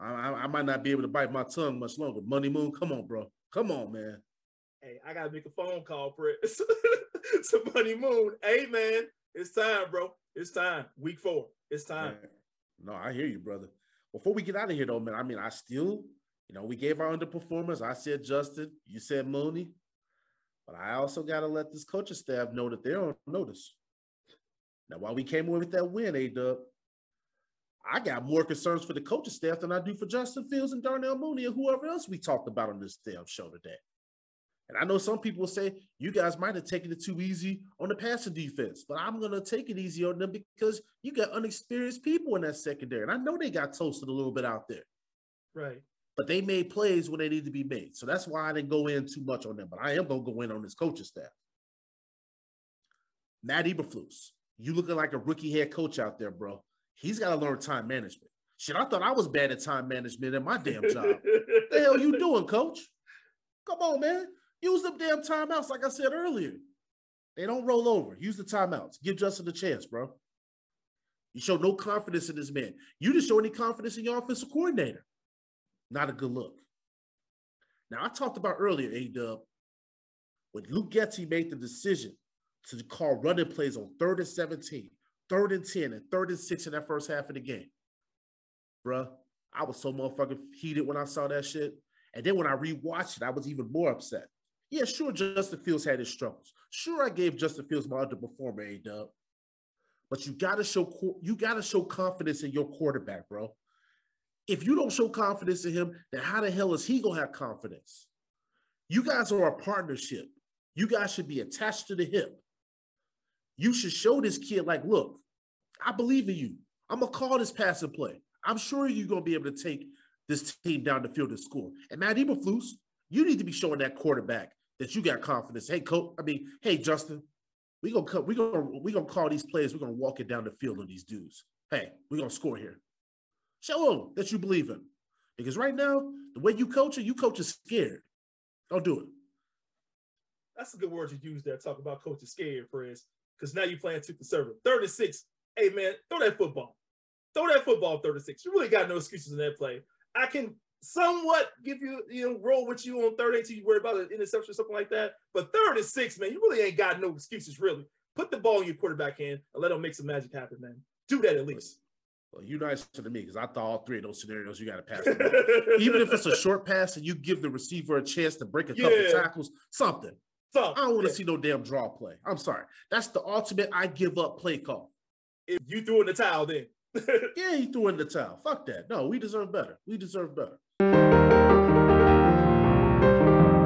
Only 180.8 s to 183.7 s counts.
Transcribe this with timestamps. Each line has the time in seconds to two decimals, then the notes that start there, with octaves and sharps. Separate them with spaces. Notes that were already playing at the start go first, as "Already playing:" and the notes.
Already playing: G3
180.93 D#3 C5
181.12 D#2 A#4
181.30 D#2 A#4
181.49 G3 G4
181.68 D#3
181.75 A#4
181.88 D#2 G4
182.00 A#4
182.07 D#2
182.25 F3
182.45 A#2
182.64 C2
182.82 C2
183.02 G3 C5
183.20 D#3
183.27 G4
183.40 F2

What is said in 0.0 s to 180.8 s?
I, I, I, might not be able to bite my tongue much longer. Money Moon, come on, bro. Come on, man. Hey, I gotta make a phone call, Chris. to Money Moon. Hey, man, it's time, bro. It's time. Week four. It's time. Man. No, I hear you, brother. Before we get out of here, though, man, I mean, I still, you know, we gave our underperformers. I said Justin, you said Mooney, but I also got to let this coaching staff know that they're on notice. Now, while we came away with that win, A Dub, I got more concerns for the coaching staff than I do for Justin Fields and Darnell Mooney and whoever else we talked about on this damn show today. And I know some people will say you guys might have taken it too easy on the passing defense, but I'm going to take it easy on them because you got unexperienced people in that secondary. And I know they got toasted a little bit out there. Right. But they made plays when they need to be made. So that's why I didn't go in too much on them. But I am going to go in on this coaching staff. Matt Eberflus. You looking like a rookie head coach out there, bro. He's got to learn time management. Shit, I thought I was bad at time management in my damn job. the hell you doing, coach? Come on, man. Use them damn timeouts, like I said earlier. They don't roll over. Use the timeouts. Give Justin a chance, bro. You show no confidence in this man. You didn't show any confidence in your offensive coordinator. Not a good look. Now, I talked about earlier, A Dub, when Luke Getsy made the decision to call running plays on third and 17, third and 10, and third and six in that first half of the game. Bruh, I was so motherfucking heated when I saw that shit. And then when I rewatched it, I was even more upset. Yeah, sure, Justin Fields had his struggles. Sure, I gave Justin Fields my underperformer, A Dub. But you gotta show you gotta show confidence in your quarterback, bro. If you don't show confidence in him, then how the hell is he gonna have confidence? You guys are a partnership. You guys should be attached to the hip. You should show this kid, like, look, I believe in you. I'm gonna call this pass and play. I'm sure you're gonna be able to take this team down the field and score. And Matt Eberflus, you need to be showing that quarterback that you got confidence. Hey, coach. I mean, hey, Justin, we gonna. We gonna we gonna call these players. We're gonna walk it down the field on these dudes. Hey, we're gonna score here. Show them that you believe in, Because right now, the way you coach it, you coach is scared. Don't do it. That's a good word you use there. Talk about coaching scared, friends. Because now you're playing too conservative. 36. Hey man, throw that football. Throw that football 36. You really got no excuses in that play. I can somewhat give you, you know, roll with you on third until you worry about an interception or something like that. But third and six, man, you really ain't got no excuses, really. Put the ball in your quarterback hand and let him make some magic happen, man. Do that at least. Well, you nice to me because I thought all three of those scenarios you got to pass. Even if it's a short pass and you give the receiver a chance to break a couple tackles, something. So I don't want to yeah, see no damn draw play. I'm sorry. That's the ultimate I give up play call. if you threw in the towel, then Yeah, he threw in the towel. Fuck that. No, we deserve better. We deserve better.